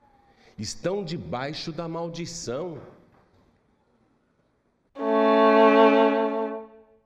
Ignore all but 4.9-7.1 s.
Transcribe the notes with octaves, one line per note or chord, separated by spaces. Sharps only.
A3 C#4